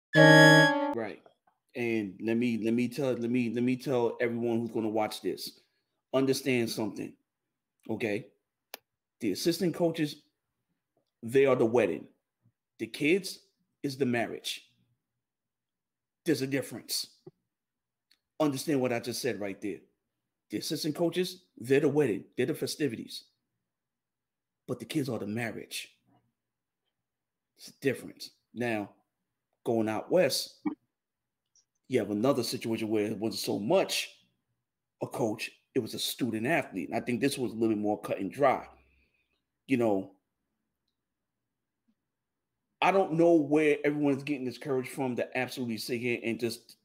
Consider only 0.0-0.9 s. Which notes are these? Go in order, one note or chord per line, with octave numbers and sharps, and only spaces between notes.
D#3 C#4 D4 D#5 G#6